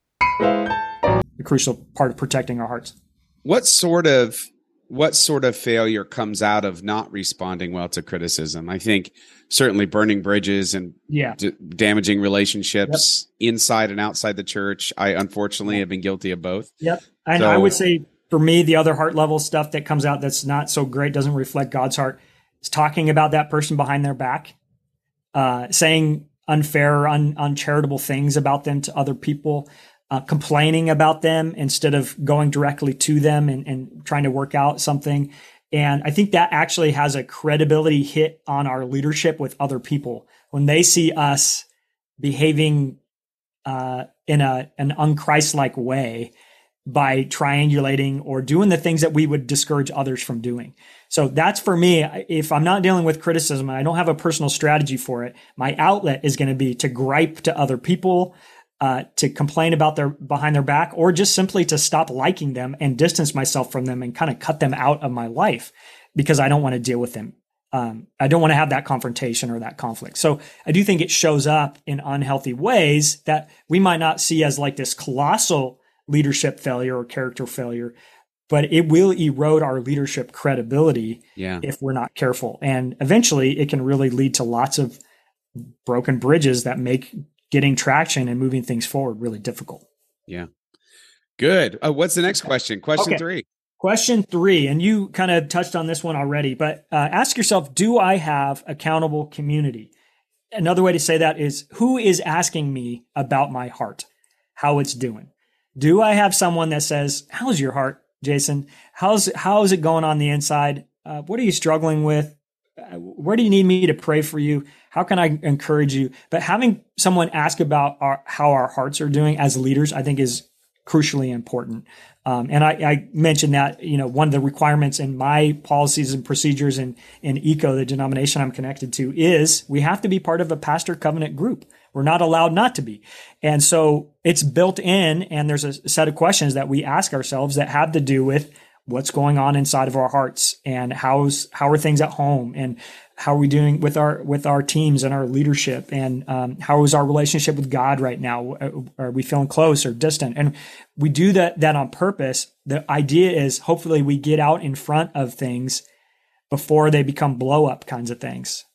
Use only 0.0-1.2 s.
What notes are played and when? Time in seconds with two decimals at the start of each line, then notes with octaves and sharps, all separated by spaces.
0.21 B5 C7 C#7 D#7
0.40 G#3 E4 B4 C5 E5 F5
0.66 A5 G6
1.03 A1 F#3 C#4 D5 A#5